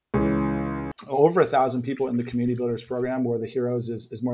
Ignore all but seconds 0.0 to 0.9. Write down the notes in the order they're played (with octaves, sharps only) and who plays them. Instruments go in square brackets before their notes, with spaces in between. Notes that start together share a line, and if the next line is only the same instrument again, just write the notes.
[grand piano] C#2 C#3 E3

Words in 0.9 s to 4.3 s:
over a thousand people in the community builders program where the heroes is, is more